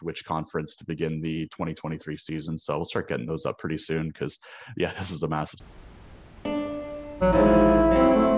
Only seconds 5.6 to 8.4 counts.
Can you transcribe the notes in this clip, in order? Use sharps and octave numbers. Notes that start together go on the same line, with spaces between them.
D4
A1 F#3
D#3 F3 G#3 E4
F#3 C4
A3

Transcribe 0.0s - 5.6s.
which conference to begin the 2023 season. So we'll start getting those up pretty soon because, yeah, this is a massive